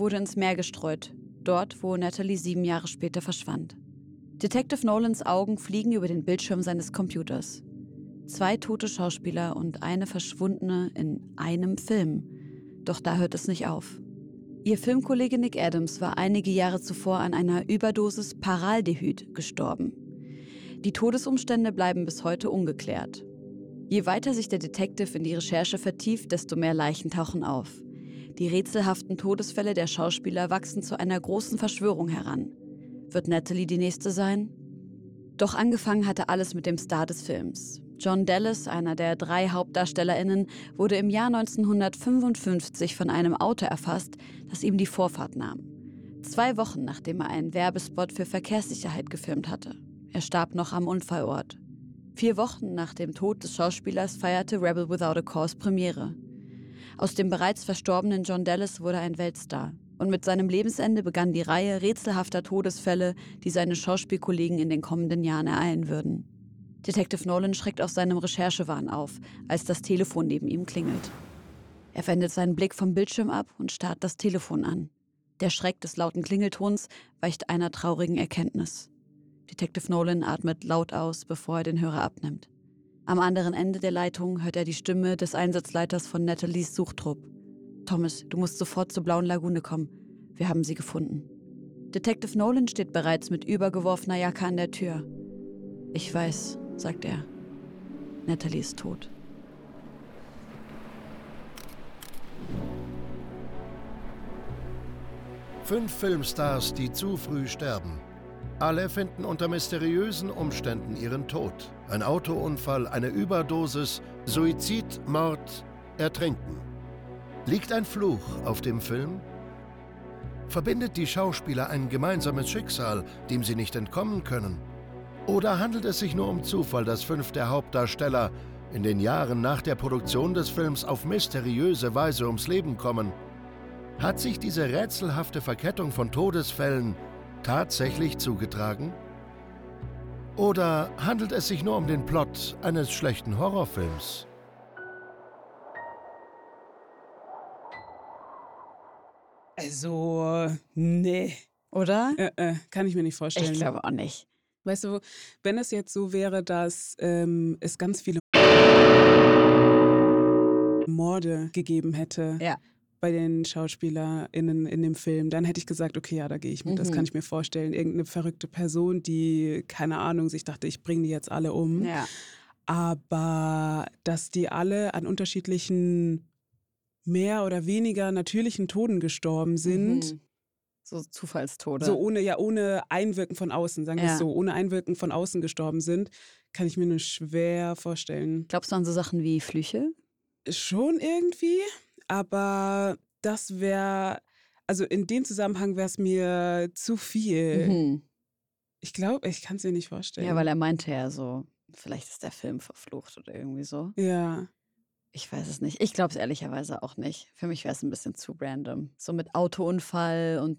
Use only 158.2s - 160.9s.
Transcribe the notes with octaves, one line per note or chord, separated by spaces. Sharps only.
D#4 F#4 A4 C#5 D5 E5